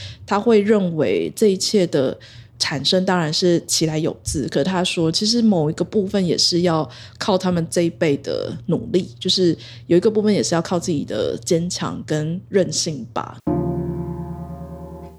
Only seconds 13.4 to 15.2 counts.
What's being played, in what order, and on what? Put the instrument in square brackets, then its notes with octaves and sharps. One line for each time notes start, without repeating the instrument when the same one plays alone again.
[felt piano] D#2 C#3 E3 F3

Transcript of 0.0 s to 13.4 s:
他会认为这一切的。产生当然是其来有自，可是他说，其实某一个部分也是要靠他们这一辈的努力，就是有一个部分也是要靠自己的坚强跟韧性吧。